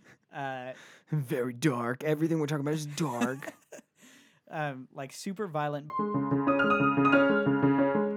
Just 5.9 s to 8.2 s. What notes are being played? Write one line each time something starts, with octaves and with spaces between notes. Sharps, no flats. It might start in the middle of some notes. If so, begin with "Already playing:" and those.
Already playing: C6
G#3
C#3
C#3
C#4 D#6
G#3 F6
D#6
C#3
C#3
D#6
C#4 F6
G#3
C#3
C#3
C#4
G#3